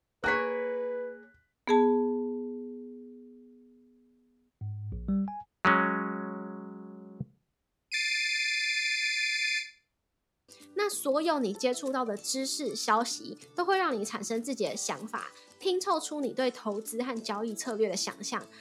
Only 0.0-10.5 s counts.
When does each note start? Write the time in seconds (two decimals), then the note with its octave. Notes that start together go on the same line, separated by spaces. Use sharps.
0.24 A#3 G#4 B4 C#5 F#6 B6
1.68 B3 G#4 A5
4.61 G#2
4.92 A#1
5.08 G3
5.28 G#5
5.65 F#3 G#3 C#4
7.92 A6 C7 D7 D#7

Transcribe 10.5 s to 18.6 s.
那所有你接触到的知识消息，都会让你产生自己的想法，拼凑出你对投资和交易策略的想象。